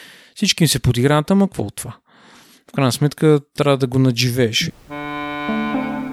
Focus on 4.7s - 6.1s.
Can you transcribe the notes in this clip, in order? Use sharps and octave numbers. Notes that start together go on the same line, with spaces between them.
D3
A3
C4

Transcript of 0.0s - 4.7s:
Всички им се подиграват, ама какво от това? Крайна сметка трябва да го надживееш.